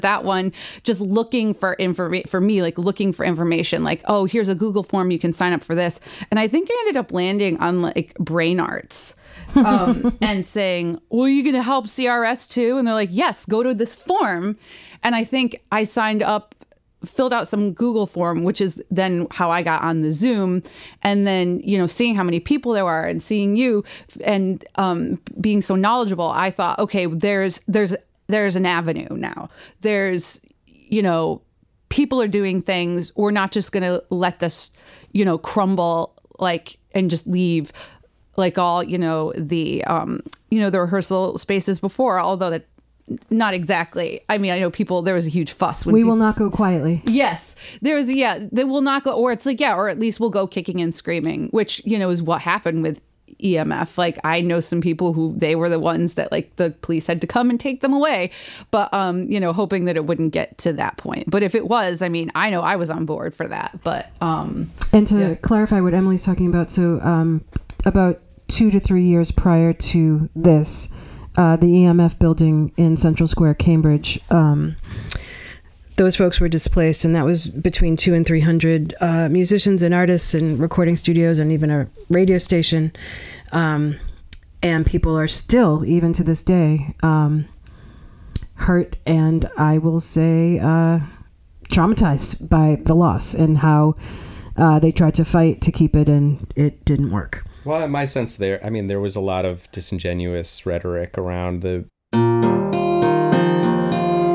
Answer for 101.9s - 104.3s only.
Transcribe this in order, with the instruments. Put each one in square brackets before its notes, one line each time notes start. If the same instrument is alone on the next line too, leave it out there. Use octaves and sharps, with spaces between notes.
[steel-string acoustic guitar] A#2
[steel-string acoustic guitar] D#2 [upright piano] G3
[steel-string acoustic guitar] F4
D#3
[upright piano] F3 [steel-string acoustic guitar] C4
[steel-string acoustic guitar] D#2
F4